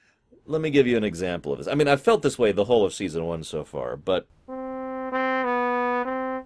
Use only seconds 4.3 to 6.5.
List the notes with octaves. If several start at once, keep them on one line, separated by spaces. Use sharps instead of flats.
C4
C4
B3
C4